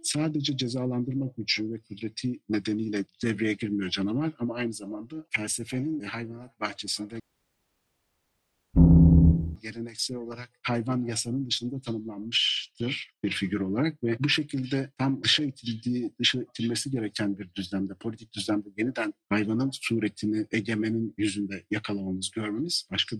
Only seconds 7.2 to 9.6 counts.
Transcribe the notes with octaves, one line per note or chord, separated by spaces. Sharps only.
E1 D2 E3 C4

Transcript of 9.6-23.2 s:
geleneksel olarak hayvan yasanın dışında tanımlanmıştır bir figür olarak ve bu şekilde tam dışa itildiği, dışa itilmesi gereken bir düzlemde, politik düzlemde yeniden hayvanın suretini egemenin yüzünde yakalamamız, görmemiz başka